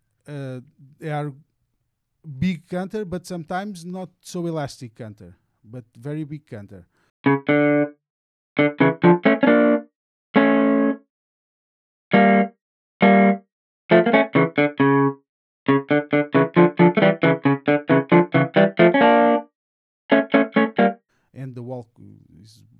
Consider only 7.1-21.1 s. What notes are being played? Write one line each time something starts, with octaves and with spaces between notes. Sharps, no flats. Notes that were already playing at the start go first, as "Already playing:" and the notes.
C#3
D3
D3
C#3 E3
D3 F3
A3 C#4
C#4
A#3 D4
A3 C#4
G3 A#3
G3 A#3
F3 A3
A#3
A3 C#4
C#3 E3
D3
C#3
C#3
D3
D3
C#3 E3
D3 F3
D3 F3
A3
E3 G3
C#3 E3
C#3
D3
C#3 E3
D3 F3
C#3 E3
E3 G3
F3 A3
C#4
A#3 D4
A3 C#4
A3 C#4
A3 C#4
G3 A#3